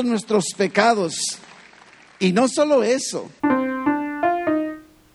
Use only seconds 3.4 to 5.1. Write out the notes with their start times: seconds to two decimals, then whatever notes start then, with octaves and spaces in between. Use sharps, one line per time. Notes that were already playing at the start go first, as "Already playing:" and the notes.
3.43 D4
3.50 C4
3.86 D4
4.23 F4
4.47 D#4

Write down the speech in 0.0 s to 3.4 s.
nuestros pecados. Y no solo eso,